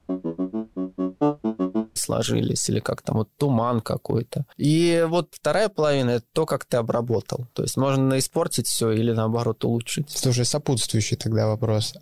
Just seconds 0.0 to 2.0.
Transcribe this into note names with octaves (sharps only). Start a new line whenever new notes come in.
F#2
E2
F#2
A2
F#2
F#2
D3
A2
F#2
A2